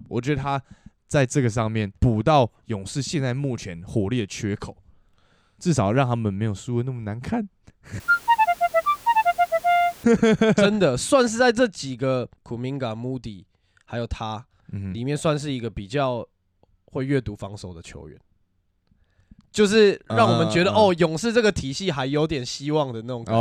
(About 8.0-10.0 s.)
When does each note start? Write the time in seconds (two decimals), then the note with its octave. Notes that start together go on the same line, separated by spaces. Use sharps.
8.08 F6
8.28 A#5
8.38 A5
8.47 F5
8.61 F5
8.74 E5
8.86 D6
9.06 A#5
9.15 A5
9.25 F5
9.38 F5
9.52 E5
9.64 F5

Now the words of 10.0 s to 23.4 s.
真的算是在这几个 Kuminga、Moody 还有他嗯，里面算是一个比较会阅读防守的球员，就是让我们觉得、哦，勇士这个体系还有点希望的那种感觉。